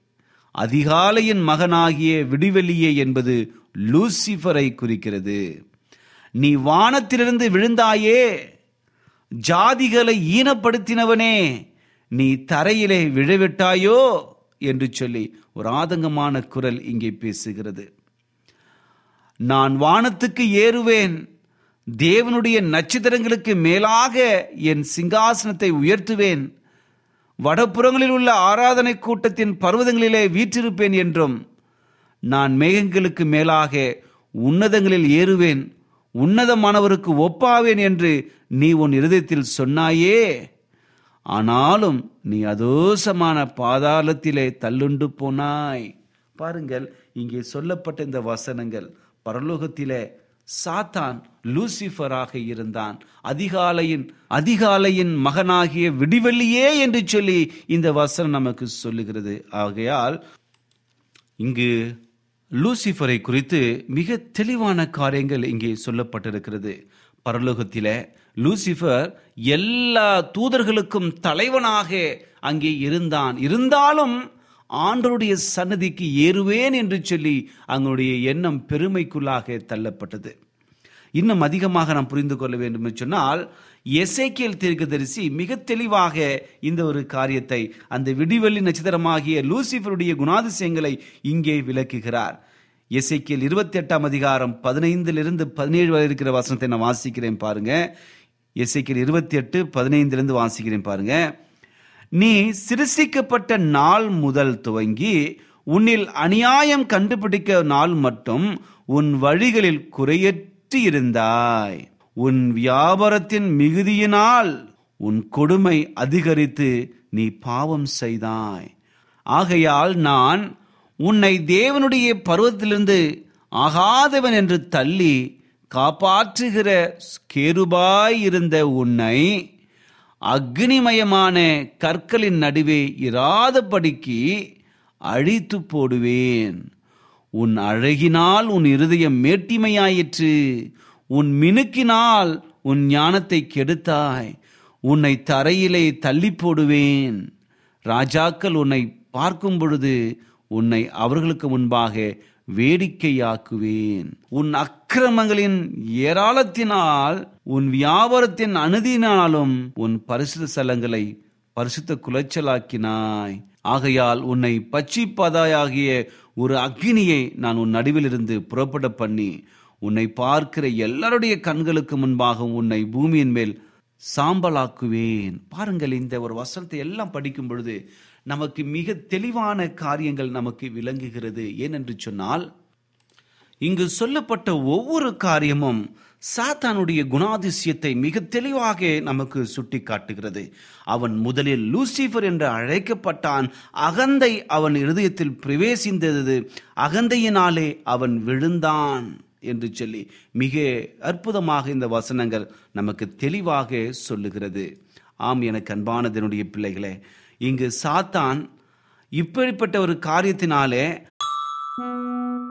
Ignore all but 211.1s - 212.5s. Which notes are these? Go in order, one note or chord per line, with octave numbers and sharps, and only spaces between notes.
D6 E6
B3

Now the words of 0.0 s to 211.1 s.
அதிகாலையின் மகனாகிய விடிவெள்ளியே என்பது லூசிஃபரை குறிக்கிறது. நீ வானத்திலிருந்து விழுந்தாயே ஜாதிகளை ஈனப்படுத்தினவனே நீ தரையிலே விழவிட்டாயோ என்று சொல்லி ஒரு ஆதங்கமான குரல் இங்கே பேசுகிறது. நான் வானத்துக்கு ஏறுவேன். தேவனுடைய நட்சத்திரங்களுக்கு மேலாக என் சிங்காசனத்தை உயர்த்துவேன். வடப்புறங்களில் உள்ள ஆராதனை கூட்டத்தின் பர்வதங்களிலே வீற்றிருப்பேன் என்றும் நான் மேகங்களுக்கு மேலாக உன்னதங்களில் ஏறுவேன். உன்னதமானவருக்கு ஒப்பாவேன் என்று நீ உன் இருதயத்தில் சொன்னாயே. ஆனாலும் நீ அதோசமான பாதாளத்திலே தள்ளுண்டு போனாய். பாருங்கள் இங்கே சொல்லப்பட்ட இந்த வசனங்கள் பரலோகத்திலே சாத்தான் லூசிஃபராக இருந்தான். அதிகாலையின் அதிகாலையின் மகனாகிய விடிவெள்ளியே என்று சொல்லி இந்த வசனம் நமக்கு சொல்லுகிறது. ஆகையால் இங்கு லூசிஃபரை குறித்து மிக தெளிவான காரியங்கள் இங்கே சொல்லப்பட்டிருக்கிறது. பரலோகத்தில லூசிஃபர் எல்லா தூதர்களுக்கும் தலைவனாக அங்கே இருந்தான். இருந்தாலும் ஆண்டருடைய சன்னதிக்கு ஏறுவேன் என்று சொல்லி அவங்களுடைய எண்ணம் பெருமைக்குள்ளாக தள்ளப்பட்டது. இன்னும் அதிகமாக நாம் புரிந்து கொள்ள வேண்டும் என்று சொன்னால் எசைக்கியல் தீர்க்கதரிசி மிக தெளிவாக இந்த ஒரு காரியத்தை அந்த விடிவெள்ளி நட்சத்திரமாகிய லூசிஃபருடைய குணாதிசயங்களை இங்கே விளக்குகிறார். எசைக்கியல் இருபத்தி எட்டாம் அதிகாரம் பதினைந்திலிருந்து பதினேழு வரை இருக்கிற வசனத்தை நான் வாசிக்கிறேன் பாருங்க. எசேக்கியல் இருபத்தி எட்டு பதினைந்திலிருந்து வாசிக்கிறேன் பாருங்க. நீ சிருஷ்டிக்கப்பட்ட நாள் முதல் துவங்கி உன்னில் அநியாயம் கண்டுபிடிக்க நாள் மட்டும் உன் வழிகளில் குறையற்று இருந்தாய். உன் வியாபாரத்தின் மிகுதியினால் உன் கொடுமை அதிகரித்து நீ பாவம் செய்தாய். ஆகையால் நான் உன்னை தேவனுடைய பருவத்திலிருந்து ஆகாதவன் என்று தள்ளி காப்பாற்றுகிற கேருபாய் இருந்த உன்னை அக்னிமயமான கற்களின் நடுவே இராதபடிக்கு அழித்து போடுவேன். உன் அழகினால் உன் இருதயம் மேட்டிமையாயிற்று. உன் மினுக்கினால் உன் ஞானத்தை கெடுத்தாய். உன்னை தரையிலே தள்ளி போடுவேன். ராஜாக்கள் உன்னை பார்க்கும் பொழுது உன்னை அவர்களுக்கு முன்பாக வேடிக்கையாக்குவேன். உன் அக்கிரமங்களின் ஏராளத்தினால் உன் வியாபாரத்தின் அனுதினாலும் உன் பரிசுத்த ஸ்தலங்களை பரிசுத்த குலைச்சலாக்கினாய். ஆகையால் உன்னை பச்சிப்பதாயாகிய ஒரு அக்னியை நான் உன் நடுவிலிருந்து புறப்பட பண்ணி உன்னை பார்க்கிற எல்லாருடைய கண்களுக்கு முன்பாக உன்னை பூமியின் மேல் சாம்பலாக்குவேன். பாருங்கள் இந்த ஒரு வசனத்தை எல்லாம் படிக்கும் பொழுது நமக்கு மிக தெளிவான காரியங்கள் நமக்கு விளங்குகிறது. ஏனென்று சொன்னால் இங்கு சொல்லப்பட்ட ஒவ்வொரு காரியமும் சாத்தானுடைய குணாதிசயத்தை மிக தெளிவாக நமக்கு சுட்டி காட்டுகிறது அவன் முதலில் லூசிஃபர் என்று அழைக்கப்பட்டான். அகந்தை அவன் இருதயத்தில் பிரவேசிந்தது. அகந்தையினாலே அவன் விழுந்தான் என்று சொல்லி மிக அற்புதமாக இந்த வசனங்கள் நமக்கு தெளிவாக சொல்லுகிறது. ஆம் எனக்கு அன்பானதனுடைய பிள்ளைகளே இங்கு சாத்தான் இப்படிப்பட்ட ஒரு காரியத்தினாலே